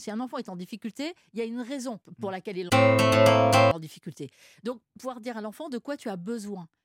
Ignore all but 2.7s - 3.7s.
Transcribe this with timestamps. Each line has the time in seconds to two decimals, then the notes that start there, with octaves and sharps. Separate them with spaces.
2.72 A2 C4
2.99 A3
3.12 A2
3.26 A#3
3.53 A2 C4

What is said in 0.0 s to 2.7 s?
Si un enfant est en difficulté, il y a une raison pour laquelle il est